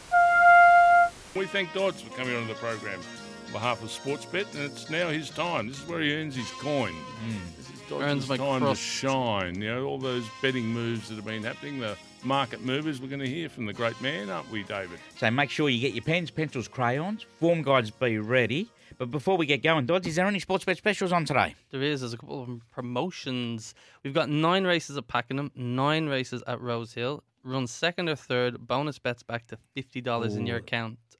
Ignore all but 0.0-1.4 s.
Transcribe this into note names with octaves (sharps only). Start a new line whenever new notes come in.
F5